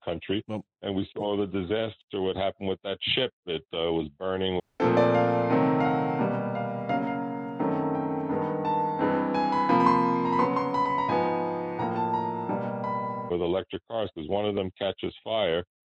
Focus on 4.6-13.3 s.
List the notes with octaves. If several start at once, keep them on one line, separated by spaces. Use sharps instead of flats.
A#2 F3 A3 C4 A4
D5
F5
C3 D#3 F#3 A3 C4
F5
F#5
B2 G3 A#3
F5
C#3 F#3 A#3 F5
F5
F#2 D#3 F#3 A3 C4
G5
G2 D#3 G#3 B3
A5
G2 E3 G#3 C4
G#5
B5
C3 F3 A#3 B5
B5
C6
A#5
B5
C#3 F#3 B3 C6
C6
B5
B5
A#5
G#2 F3 G#3 B3 G#5
A2 F3 A#3 A#5
A5
A#5
B2 G3 A#3
B5